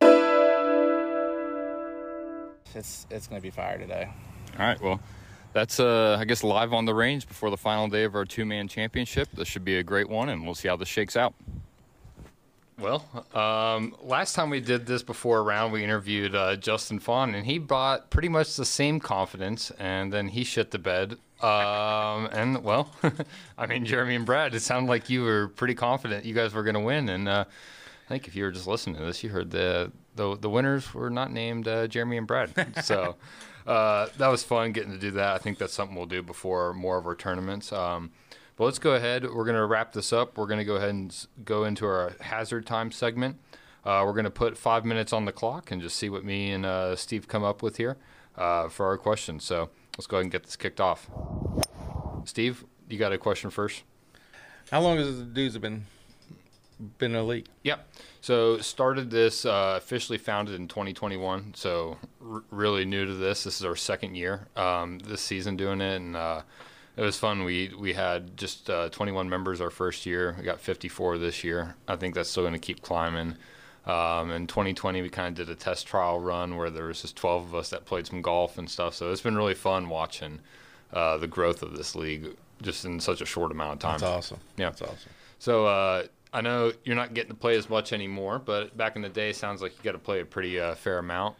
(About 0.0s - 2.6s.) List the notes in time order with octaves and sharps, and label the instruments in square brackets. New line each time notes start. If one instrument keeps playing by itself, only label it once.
[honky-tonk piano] D4 E4 B4